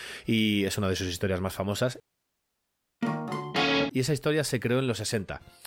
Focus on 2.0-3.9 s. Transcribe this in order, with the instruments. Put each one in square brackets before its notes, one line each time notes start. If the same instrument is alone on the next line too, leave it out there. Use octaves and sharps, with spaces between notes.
[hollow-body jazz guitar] D#3 A#3
D2 C6
[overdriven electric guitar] D#2 C#4 [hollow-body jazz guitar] A4 F5 F#5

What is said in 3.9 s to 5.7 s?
Y esa historia se creó en los 60.